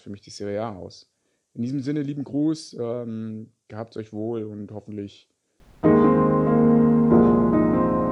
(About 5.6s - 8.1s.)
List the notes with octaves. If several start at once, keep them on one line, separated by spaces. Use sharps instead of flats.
D#2 D#3 G#3 D#4
C4
A#3
C2 A#2 F3 G#3 A#3
D#4
C4